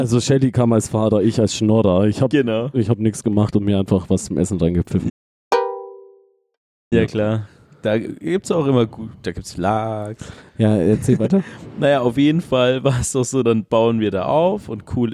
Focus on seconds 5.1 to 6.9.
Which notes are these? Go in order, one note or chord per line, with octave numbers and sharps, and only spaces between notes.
G4 A#4 B4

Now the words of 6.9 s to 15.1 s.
Ja, klar. Da gibt's auch immer gut, da gibt's Lachs. Ja, erzähl weiter. Naja, auf jeden Fall war es doch so, dann bauen wir da auf und cool